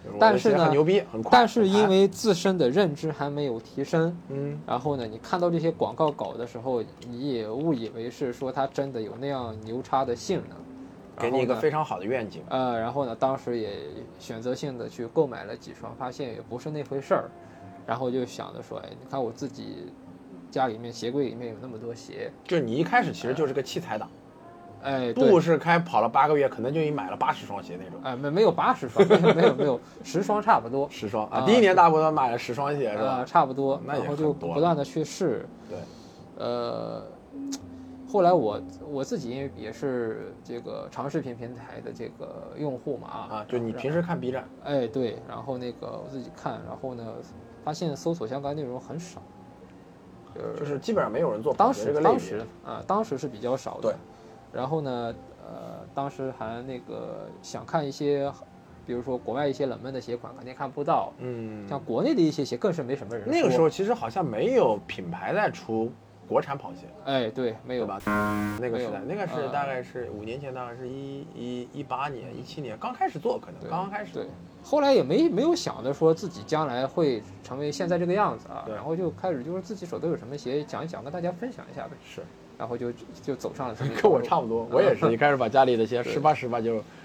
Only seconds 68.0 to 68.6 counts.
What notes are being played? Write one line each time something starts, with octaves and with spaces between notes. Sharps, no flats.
G#2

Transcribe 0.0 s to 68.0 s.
但是呢很，牛逼，但是因为自身的认知还没有提升，嗯。然后呢，你看到这些广告稿的时候，你也误以为是说它真的有那样牛叉的性能，给你一个非常好的愿景。呃，然后呢，当时也选择性的去购买了几双，发现也不是那回事儿，然后就想着说，哎，你看我自己家里面鞋柜里面有那么多鞋，就是你一开始其实就是个器材党，哎，对。不是开跑了八个月，可能就已经买了八十双鞋那种。哎，没没有八十双，没有没有十双差不多， 十双啊，啊第一年大部分买了十双鞋是啊、吧？差不多，然后就不断的去试，对，呃，后来我我自己因为也是这个长视频平台的这个用户嘛啊，就你平时看 B 站，哎对，然后那个我自己看，然后呢 发现搜索相关内容很少，就是就是基本上没有人做当时当时啊、当时是比较少的。对。然后呢，呃，当时还那个想看一些，比如说国外一些冷门的鞋款，肯定看不到。嗯，像国内的一些鞋，更是没什么人。那个时候其实好像没有品牌在出国产跑鞋，哎，对，没有吧？